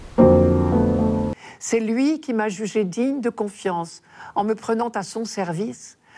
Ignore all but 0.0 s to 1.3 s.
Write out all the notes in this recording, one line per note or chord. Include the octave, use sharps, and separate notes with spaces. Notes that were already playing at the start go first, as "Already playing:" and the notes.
F2 D3 F#3 A#3 C4
A3 B3
A3 B3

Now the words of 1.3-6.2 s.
C'est lui qui m'a jugé digne de confiance en me prenant à son service